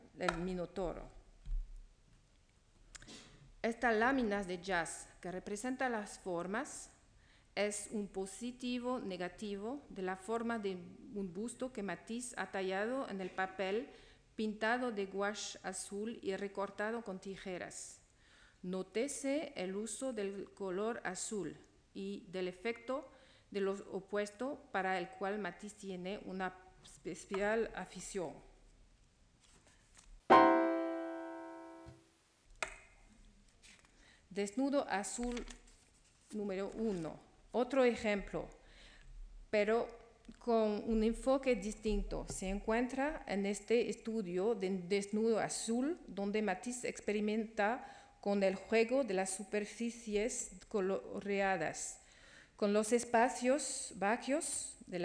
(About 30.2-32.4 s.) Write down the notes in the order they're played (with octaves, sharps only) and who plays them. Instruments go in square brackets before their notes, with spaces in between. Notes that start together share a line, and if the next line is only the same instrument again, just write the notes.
[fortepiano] E4 G4 C5 F#5 A#5 C6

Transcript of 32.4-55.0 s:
Desnudo azul número uno. Otro ejemplo, pero con un enfoque distinto. Se encuentra en este estudio de desnudo azul, donde Matisse experimenta con el juego de las superficies coloreadas, con los espacios vacíos del